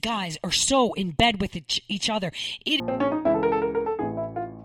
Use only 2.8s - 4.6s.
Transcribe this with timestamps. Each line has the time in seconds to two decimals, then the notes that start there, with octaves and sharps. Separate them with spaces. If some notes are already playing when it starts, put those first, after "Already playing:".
Already playing: A#1 A#2 F3
2.88 C4
3.00 C#4
3.12 D#4
3.25 C#2 C#3 E3 E4
3.34 A4
3.43 A#4
3.52 A4
3.62 A#4
3.75 A#4
3.86 A4
3.99 A1 A2 E3 G#4
4.17 E4
4.36 F4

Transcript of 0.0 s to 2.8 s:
guys are so in bed with each other. It